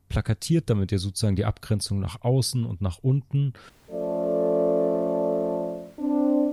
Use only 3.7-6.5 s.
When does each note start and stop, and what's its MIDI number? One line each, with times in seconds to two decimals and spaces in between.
3.90 5.92 53
3.90 5.92 57
3.90 5.92 61
3.90 5.92 69
3.90 5.92 74
5.99 6.49 60
5.99 6.49 62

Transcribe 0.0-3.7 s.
plakatiert damit ja sozusagen die Abgrenzung nach außen und nach unten